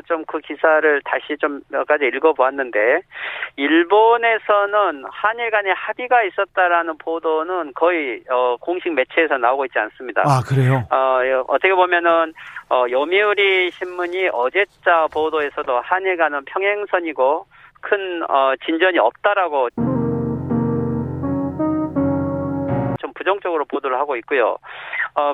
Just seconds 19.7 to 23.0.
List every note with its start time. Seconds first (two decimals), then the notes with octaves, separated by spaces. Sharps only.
19.77 F1 F2 C3 D#3 A#3
19.87 C4
19.95 A#3
20.50 F1 F2 C3 D#3 A#3
21.23 F#1 F#2 D#3 F#3 C#4
21.59 D#4
21.96 F#1 F#2 D#3 F#3 C#4
22.68 C2 A#2 F#3